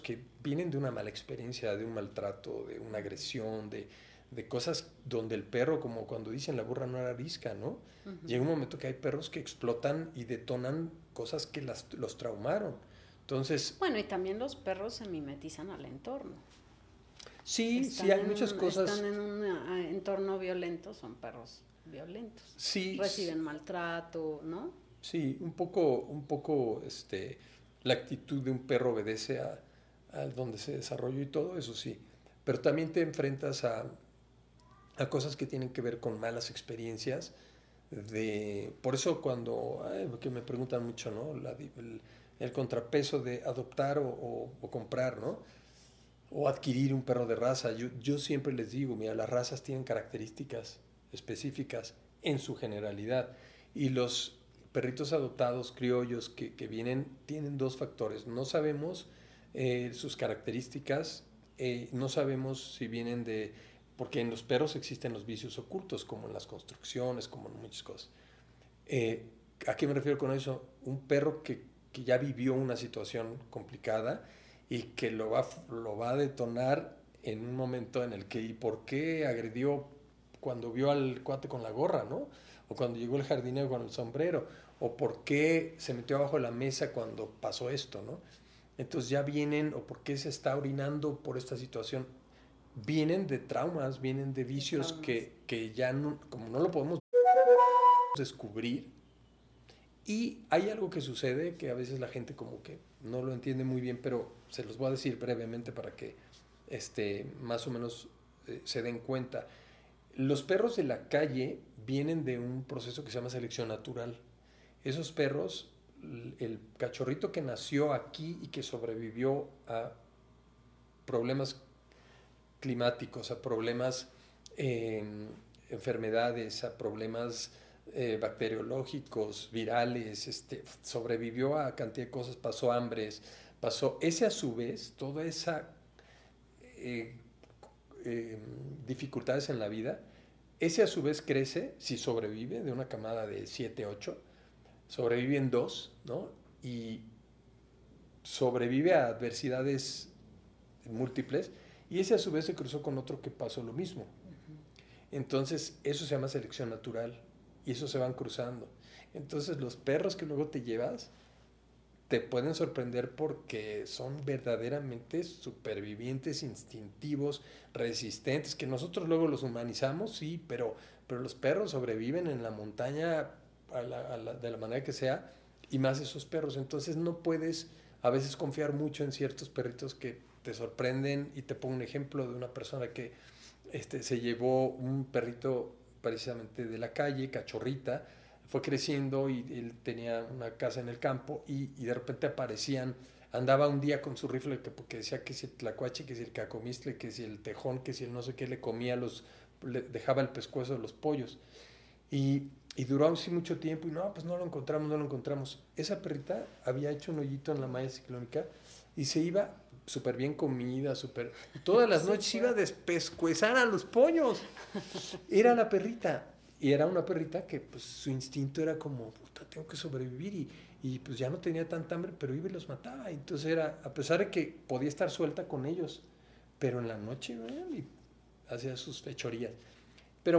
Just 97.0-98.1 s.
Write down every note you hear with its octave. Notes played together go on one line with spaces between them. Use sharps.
B4
F#5
C5
B4
B5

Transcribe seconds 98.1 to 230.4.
descubrir. Y hay algo que sucede que a veces la gente como que no lo entiende muy bien, pero se los voy a decir brevemente para que este, más o menos eh, se den cuenta. Los perros de la calle vienen de un proceso que se llama selección natural. Esos perros, el cachorrito que nació aquí y que sobrevivió a problemas climáticos, a problemas, eh, enfermedades, a problemas eh, bacteriológicos, virales, este, sobrevivió a cantidad de cosas, pasó hambres, pasó ese a su vez, toda esa eh, eh, dificultades en la vida, ese a su vez crece, si sobrevive de una camada de 7, 8, sobrevive en dos, ¿no? Y sobrevive a adversidades múltiples, y ese a su vez se cruzó con otro que pasó lo mismo. Entonces, eso se llama selección natural, y eso se van cruzando. Entonces, los perros que luego te llevas, te pueden sorprender porque son verdaderamente supervivientes, instintivos, resistentes, que nosotros luego los humanizamos, sí, pero, pero los perros sobreviven en la montaña de la manera que sea, y más esos perros. Entonces no puedes a veces confiar mucho en ciertos perritos que te sorprenden, y te pongo un ejemplo de una persona que este, se llevó un perrito precisamente de la calle, cachorrita, fue creciendo y él tenía una casa en el campo y, de repente aparecían, andaba un día con su rifle que, porque decía que si el tlacuache, que si el cacomistle, que si el tejón, que si el no sé qué, le comía los, le dejaba el pescuezo de los pollos. Y, y duró así mucho tiempo y no, pues no lo encontramos, no lo encontramos. Esa perrita había hecho un hoyito en la malla ciclónica Y se iba súper bien comida, súper... Todas las noches iba a despescuezar a los pollos. Era la perrita. Y era una perrita que pues su instinto era como, puta, tengo que sobrevivir y, y pues ya no tenía tanta hambre, pero iba y los mataba. Entonces era, a pesar de que podía estar suelta con ellos, pero en la noche hacía sus fechorías. Pero